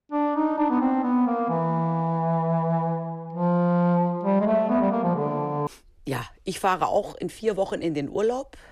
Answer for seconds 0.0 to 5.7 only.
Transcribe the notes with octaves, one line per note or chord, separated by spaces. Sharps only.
D4
D#4
D4
B3
C4
B3
A#3
E3
F3
G3
G#3
A3
B3
G3
A#3
F3
D3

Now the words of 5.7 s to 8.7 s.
Ja, ich fahre auch in vier Wochen in den Urlaub